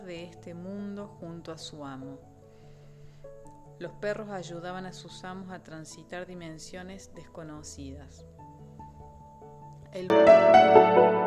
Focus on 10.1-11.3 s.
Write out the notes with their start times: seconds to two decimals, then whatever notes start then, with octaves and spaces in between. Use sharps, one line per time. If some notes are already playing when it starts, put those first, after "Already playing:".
Already playing: A2 F#3 A3 D5
10.27 E5
10.54 F#5
10.75 A4
10.96 B4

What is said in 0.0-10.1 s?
de este mundo junto a su amo. Los perros ayudaban a sus amos a transitar dimensiones desconocidas. El